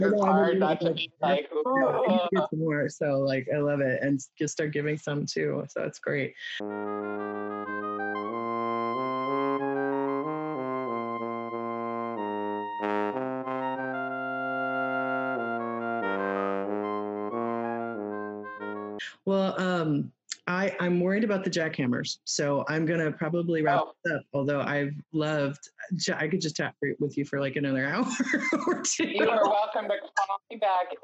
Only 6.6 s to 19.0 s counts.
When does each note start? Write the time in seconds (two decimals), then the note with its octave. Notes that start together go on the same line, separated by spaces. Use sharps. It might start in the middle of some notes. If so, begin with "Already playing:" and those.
Already playing: G#2
6.69 A#4
6.85 G#4
7.01 F4
7.18 G4
7.33 G4
7.49 G#4
7.66 G#2 C5
7.82 D#5
7.99 G5
8.14 C6
8.24 C#6
8.30 A#2 C6
8.95 C3
9.27 C#3
9.59 C#3 G#5
9.75 G5
9.91 A#5
10.07 C6
10.23 D#3 C6
10.55 C3
10.87 A#2
11.19 A#2
11.51 A#2
12.17 G#2 A#5
12.80 G#2
13.13 C3
13.44 C3 C6
13.61 A#5
13.77 C3 G5
13.93 F5
14.09 F5
15.37 A#2 F5
15.59 C#5
15.80 F5
16.02 G2 A#4
16.18 C5
16.34 D#5
16.67 G#2
16.83 C6
17.15 C6
17.31 A#2 C#6
17.47 C6
17.63 G#5
17.78 F5
17.95 G#2
18.11 C5
18.43 C5
18.59 G#2 A#4
18.75 C#5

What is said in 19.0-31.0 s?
Well, um, I, I'm worried about the jackhammers, so I'm gonna probably wrap Oh. this up. Although I've loved, I could just chat with you for like another hour or two. You are welcome to call me back